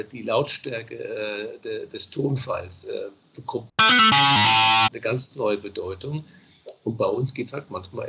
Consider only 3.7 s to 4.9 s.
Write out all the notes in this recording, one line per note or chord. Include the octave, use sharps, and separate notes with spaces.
A3
B3
A3
C#3
G#2
A2